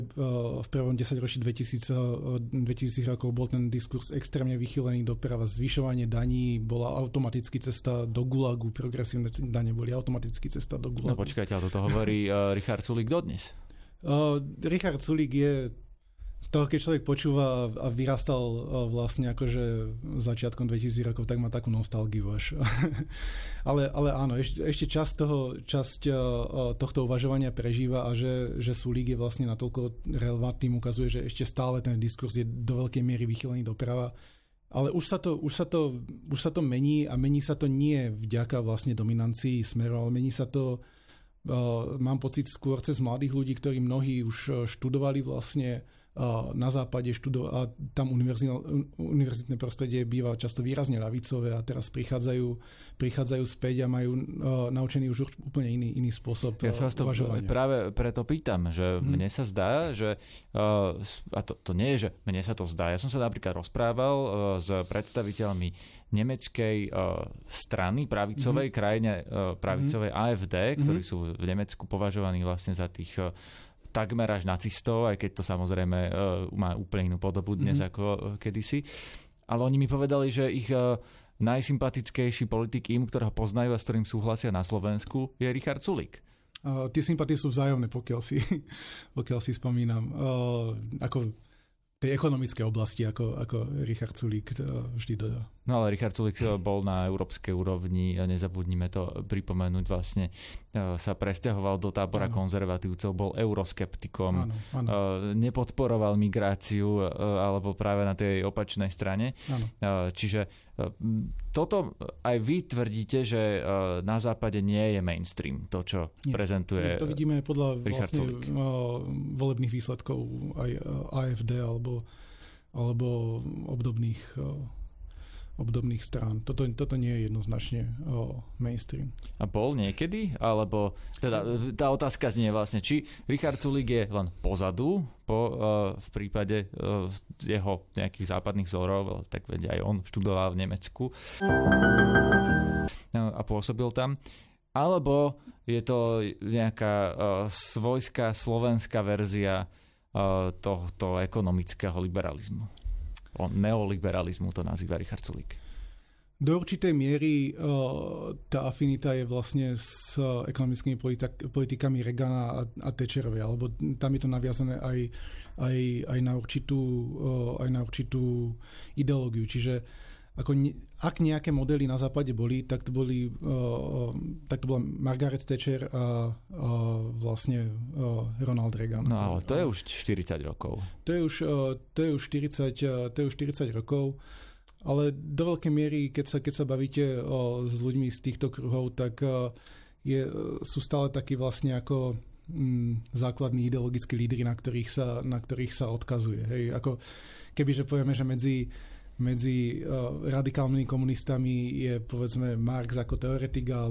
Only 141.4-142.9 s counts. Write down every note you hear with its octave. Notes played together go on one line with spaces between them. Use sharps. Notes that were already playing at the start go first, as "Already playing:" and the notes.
Already playing: G3 G6
C2
C2
G6
A#2 F#6
G3 G6
C2 G6
G3 G6
D#2